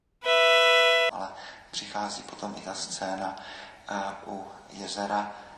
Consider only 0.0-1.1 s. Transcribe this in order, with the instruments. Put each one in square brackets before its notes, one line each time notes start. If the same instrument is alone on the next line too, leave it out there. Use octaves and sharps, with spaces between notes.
[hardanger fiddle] B4 E5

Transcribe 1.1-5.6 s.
ale přichází potom i ta scéna uh, u jezera